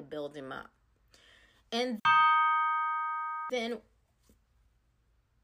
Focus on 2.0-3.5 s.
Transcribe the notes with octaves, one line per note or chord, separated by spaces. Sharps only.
A#5 C#6 D#6 G6 C#7 G7